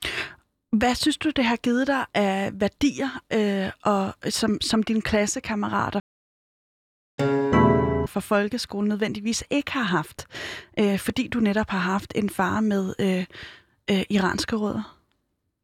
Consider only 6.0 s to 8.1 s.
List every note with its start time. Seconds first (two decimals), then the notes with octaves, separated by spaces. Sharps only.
7.19 C#3
7.52 E2 B2 G3 A3 E4 B5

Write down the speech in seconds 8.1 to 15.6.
fra folkeskolen nødvendigvis ikke har haft, øh, fordi du netop har haft en far med øh, øh, iranske rødder?